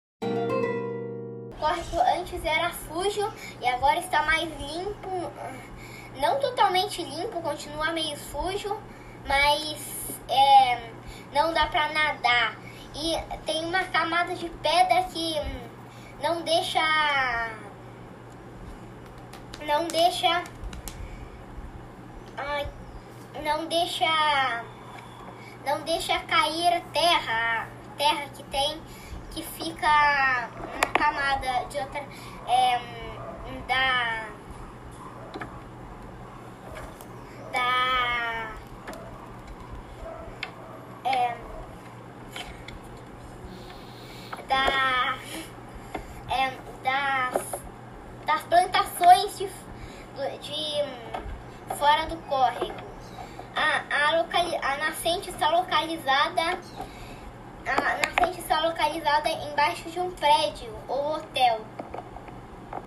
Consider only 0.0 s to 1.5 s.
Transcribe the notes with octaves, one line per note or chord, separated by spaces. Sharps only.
B2 G3 A#3 D#4 G5
F5
C5
B4